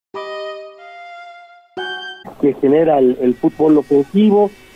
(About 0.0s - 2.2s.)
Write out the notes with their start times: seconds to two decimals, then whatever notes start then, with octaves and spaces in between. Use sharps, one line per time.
0.14 G4 D#5 B5 D6
0.79 F5
1.77 F#4 F#5 G#5 G6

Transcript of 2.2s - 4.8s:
que, genera el, fútbol ofensivo,